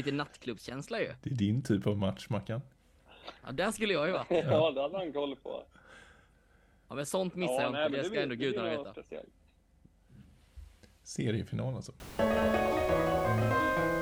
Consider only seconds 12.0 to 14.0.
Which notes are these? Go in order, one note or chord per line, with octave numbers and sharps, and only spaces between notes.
A3 C#5
D#5
A3
C#5
F#4 D#5
C#5
D#4 D#5
E3 C#5
D#5
F#4
C#5
A2 C5
D#5
C4
C5
D#4
E3 D#5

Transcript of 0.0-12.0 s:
Lite nattklubbskänsla ju. Det är din typ av match, Mackan. Ja, där skulle jag ju vara. Ja, det hade han koll på. Ja, men sånt missar jag inte. men Det ska ändå gudarna veta. speciellt. Seriefinal alltså.